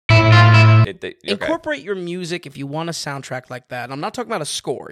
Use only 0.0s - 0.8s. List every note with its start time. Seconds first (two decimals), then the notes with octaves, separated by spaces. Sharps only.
0.10 A2 E4
0.32 F4
0.54 E4